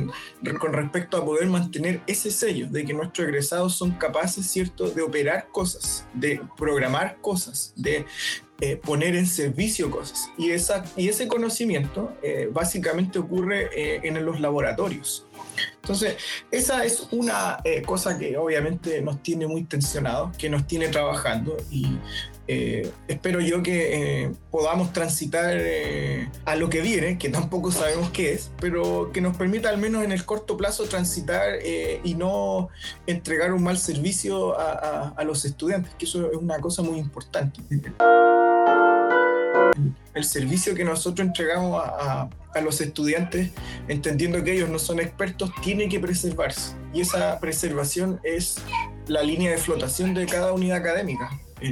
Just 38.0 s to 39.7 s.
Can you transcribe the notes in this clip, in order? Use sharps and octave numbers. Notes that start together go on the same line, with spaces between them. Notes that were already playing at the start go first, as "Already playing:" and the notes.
Already playing: A#3 D4 F4 A#4
G3 A#3 D4 F4 A4
B4
F#3 B3 D4 F4 B4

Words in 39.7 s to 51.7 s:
El, servicio que nosotros entregamos a los estudiantes, entendiendo que ellos no son expertos, tiene que preservarse. Y esa preservación es la línea de flotación de cada unidad académica,